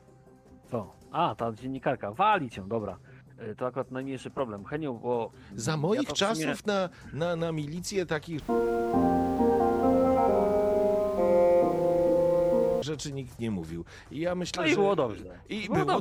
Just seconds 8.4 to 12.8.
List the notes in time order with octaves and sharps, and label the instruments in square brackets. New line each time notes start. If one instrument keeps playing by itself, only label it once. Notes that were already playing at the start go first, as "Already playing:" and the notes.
[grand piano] A#3 [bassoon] F4
[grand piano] F2 [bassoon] G4
[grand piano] A#3 [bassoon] G4
[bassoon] G4
F4
[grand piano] F2 [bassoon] C4
[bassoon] C4
A#3
[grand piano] G3 [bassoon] G#3
[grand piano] G3
[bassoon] F3 [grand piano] G3
[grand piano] E3 [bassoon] F3
[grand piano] E3
A#3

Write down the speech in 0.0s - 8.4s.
Co? A, ta dziennikarka, wali cię, dobra. Y, To akurat najmniejszy problem. Heniu, bo... Za moich to w sumie- czasów na, na, na milicję takich